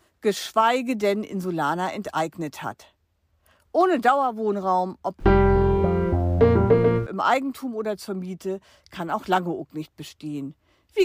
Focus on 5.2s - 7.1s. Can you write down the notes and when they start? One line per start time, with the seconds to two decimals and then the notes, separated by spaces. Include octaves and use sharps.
5.25 F1 G3 G4
5.55 F2
5.84 F3
6.12 F2
6.41 A#2 A#3
6.55 G3
6.70 F3 A#3
6.84 A#3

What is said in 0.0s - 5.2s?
geschweige denn Insulaner enteignet hat. Ohne Dauerwohnraum, ob